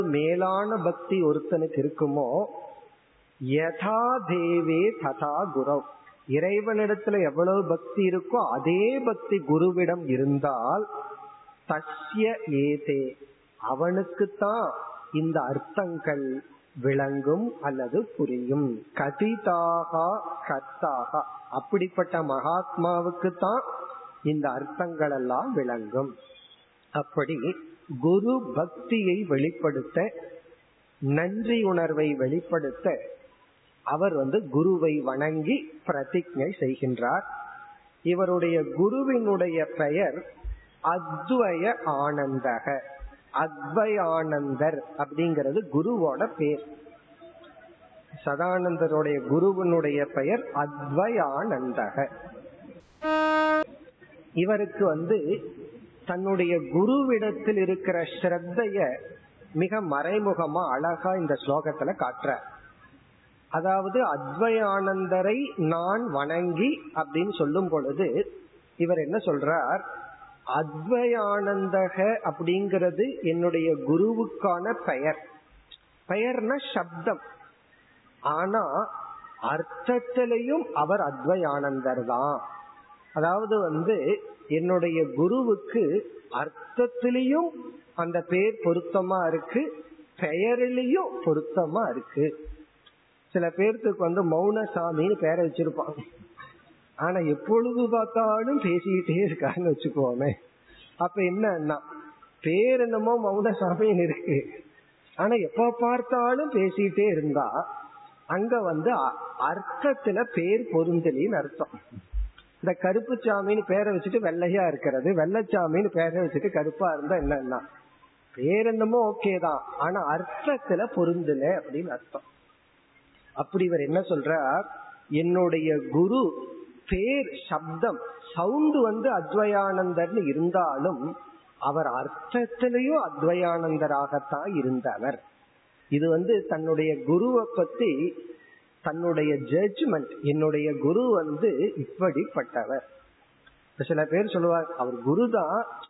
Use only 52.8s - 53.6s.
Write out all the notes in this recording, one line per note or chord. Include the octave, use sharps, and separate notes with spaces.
D#4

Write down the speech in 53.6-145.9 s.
இவருக்கு வந்து தன்னுடைய குருவிடத்தில் இருக்கிற ஸ்ரத்தைய மிக மறைமுகமா அழகா இந்த ஸ்லோகத்துல காட்டுற அதாவது அத்வயானந்தரை நான் வணங்கி அப்படின்னு சொல்லும் பொழுது இவர் என்ன சொல்றார்? அத்வயானந்தக அப்படிங்கிறது என்னுடைய குருவுக்கான பெயர். பெயர்னா சப்தம். ஆனா அர்த்தத்திலையும் அவர் அத்வயானந்தர் தான் அதாவது வந்து என்னுடைய குருவுக்கு அர்த்தத்திலையும் அந்த பேர் பொருத்தமா இருக்கு பெயரிலையும் பொருத்தமா இருக்கு. சில பேர்த்துக்கு வந்து மௌனசாமின்னு பேரை வச்சிருப்பாங்க. ஆனா எப்பொழுது பார்த்தாலும் பேசிக்கிட்டே இருக்கான்னு வச்சுக்கோமே. அப்ப என்னன்னா பேர் என்னமோ மௌனசாமின்னு இருக்கு. ஆனா எப்ப பார்த்தாலும் பேசிட்டே இருந்தா அங்க வந்து அர்த்தத்துல பேர் பொருந்தலின்னு அர்த்தம். இந்த கருப்பு சாமின்னு பேரை வச்சுட்டு வெள்ளையா இருக்கிறது வெள்ளச்சாமின்னு பேரை வச்சுட்டு கருப்பா இருந்தா என்னன்னா பேர் என்னமோ ஓகே தான் ஆனா அர்த்தத்துல பொருந்தல அப்படின்னு அர்த்தம். அப்படி இவர் என்ன சொல்றார்? என்னுடைய குரு பேர் சப்தம் சவுண்டு வந்து அத்வயானந்தர்னு இருந்தாலும் அவர் அர்த்தத்திலையும் அத்வயானந்தராகத்தான் இருந்தவர். இது வந்து தன்னுடைய குருவை பத்தி தன்னுடைய ஜட்ஜ்மெண்ட் என்னுடைய குரு வந்து இப்படிப்பட்டவர். சில பேர் சொல்லுவார் அவர் குரு தான்